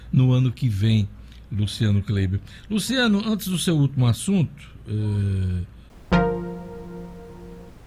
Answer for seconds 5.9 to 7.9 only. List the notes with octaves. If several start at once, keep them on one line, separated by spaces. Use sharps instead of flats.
G1 F3 A#4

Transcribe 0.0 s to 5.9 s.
no ano que vem, Luciano Kleiber. Luciano, antes do seu último assunto, eh,